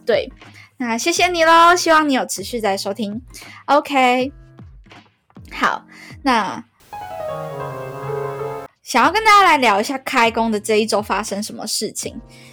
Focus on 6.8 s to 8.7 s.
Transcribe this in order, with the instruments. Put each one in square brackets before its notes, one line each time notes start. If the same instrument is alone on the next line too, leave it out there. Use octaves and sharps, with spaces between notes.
[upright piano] G#5
F#5
E5
D#5
[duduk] D#3 [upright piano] C#5
[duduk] C#3
[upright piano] C5
[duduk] C3
C#3
[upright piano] G#4
A4
C5
A4